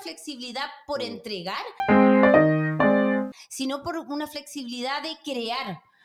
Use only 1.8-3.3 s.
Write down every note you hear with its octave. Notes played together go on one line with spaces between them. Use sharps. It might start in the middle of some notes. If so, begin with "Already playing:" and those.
Already playing: G5
G#3 C4
D5
D#3 D#5
G#3 C4 D5